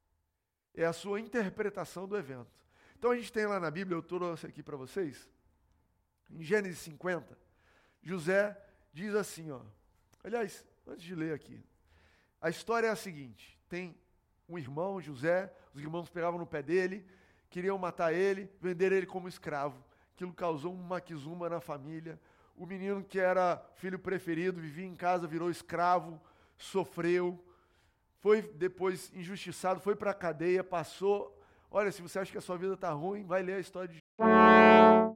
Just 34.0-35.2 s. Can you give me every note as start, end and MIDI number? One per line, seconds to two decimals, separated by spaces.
34.22 35.06 44
34.22 35.06 54
34.22 35.06 57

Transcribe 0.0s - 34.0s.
É a sua interpretação do evento. Então a gente tem lá na Bíblia, eu trouxe aqui para vocês, em Gênesis 50, José diz assim, ó. Aliás, antes de ler aqui, a história é a seguinte: tem um irmão, José, os irmãos pegavam no pé dele, queriam matar ele, vender ele como escravo. Aquilo causou um maquizuma na família. O menino que era filho preferido, vivia em casa, virou escravo, sofreu, foi depois injustiçado, foi para a cadeia, passou. Olha, se você acha que a sua vida está ruim, vai ler a história de